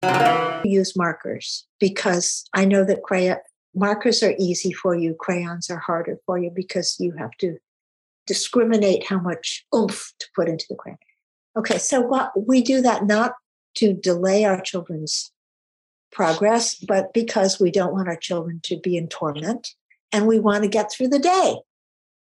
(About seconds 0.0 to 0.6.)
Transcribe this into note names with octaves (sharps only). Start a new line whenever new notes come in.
F#3
C3
F#3
A#3
E3